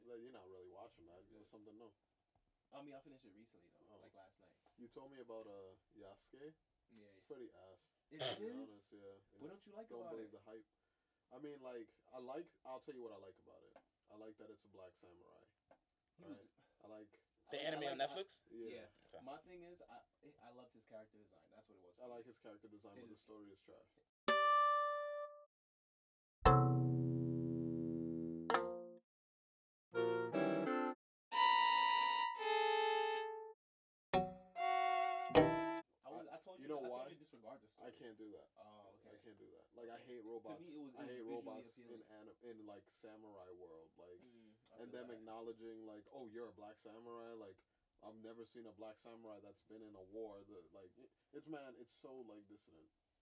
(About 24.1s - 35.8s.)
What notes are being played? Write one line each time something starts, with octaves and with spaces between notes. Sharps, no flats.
D5
E2 C3 F#3 A4 C5
F3 A#3
A#2 F3 F#4 A#4
D#3 E3 F#3 G3 C#4 E4
C4 D4 F4 A4
A#5 B5
G#4 A4
F#3
F#4 F5
G2 D#3 E4 A5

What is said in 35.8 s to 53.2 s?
I, was, I told you. you know why? you disregard the story. I can't do that. Oh, okay. I can't do that. Like I hate robots. To me, it was- it I hate visually robots in appealing. anim- in like samurai world. Like Mm, and them that. acknowledging like, oh, you're a black samurai. Like I've never seen a black samurai that's been in a war. That like it- it's man, it's so like dissonant.